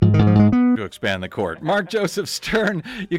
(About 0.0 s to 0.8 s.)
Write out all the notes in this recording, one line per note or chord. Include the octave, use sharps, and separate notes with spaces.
G#2 F3
D#3
G#2
F3
G#2 G#3
B3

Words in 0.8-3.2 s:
to expand the court. Mark Joseph Stern, you